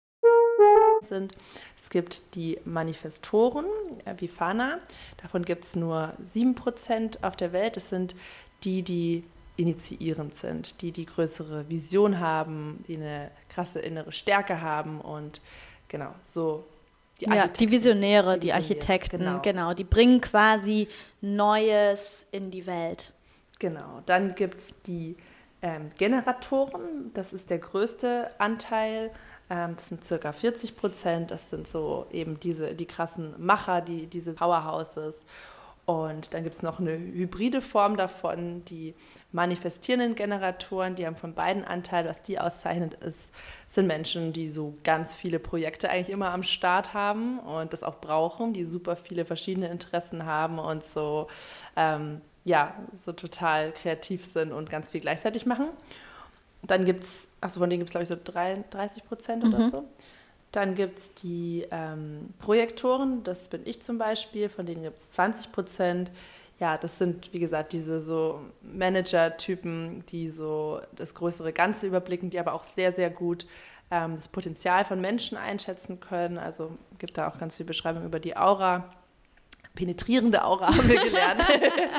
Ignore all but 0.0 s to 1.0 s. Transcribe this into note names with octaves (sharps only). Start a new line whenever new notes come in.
A#4
G#4
A4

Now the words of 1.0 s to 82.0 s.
sind. Es gibt die Manifestoren, äh, wie Fana. Davon gibt es nur 7% auf der Welt. Das sind die, die initiierend sind, die die größere Vision haben, die eine krasse innere Stärke haben und genau, so die, ja, die Visionäre, die, die Architekten, genau. genau. Die bringen quasi Neues in die Welt. Genau. Dann gibt es die ähm, Generatoren. Das ist der größte Anteil. Ähm, das sind circa 40 Prozent. Das sind so eben diese, die krassen Macher, die, diese Powerhouses. Und dann gibt es noch eine hybride Form davon, die manifestierenden Generatoren, die haben von beiden Anteil. Was die auszeichnet ist, sind Menschen, die so ganz viele Projekte eigentlich immer am Start haben und das auch brauchen, die super viele verschiedene Interessen haben und so, ähm, ja, so total kreativ sind und ganz viel gleichzeitig machen. dann gibt es, also von denen gibt es glaube ich so 33 Prozent mhm. oder so. Dann gibt es die ähm, Projektoren, das bin ich zum Beispiel, von denen gibt es 20 Prozent. Ja, das sind, wie gesagt, diese so Manager-Typen, die so das größere Ganze überblicken, die aber auch sehr, sehr gut ähm, das Potenzial von Menschen einschätzen können. Also gibt da auch ganz viel Beschreibung über die Aura. Penetrierende Aura haben wir gelernt.